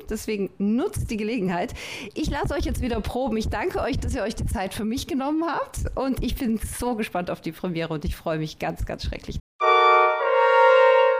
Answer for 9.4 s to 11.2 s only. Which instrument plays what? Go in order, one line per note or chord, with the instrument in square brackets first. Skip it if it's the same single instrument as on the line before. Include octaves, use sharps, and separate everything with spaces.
[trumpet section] F#4 A4 A#4 D#5 D6
A#4 C5 C#5 A#5